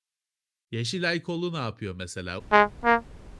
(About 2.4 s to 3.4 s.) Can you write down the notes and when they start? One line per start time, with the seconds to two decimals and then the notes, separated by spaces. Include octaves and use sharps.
2.52 G#3
2.85 A#3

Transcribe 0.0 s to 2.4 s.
Yeşilay kolu ne yapıyor mesela?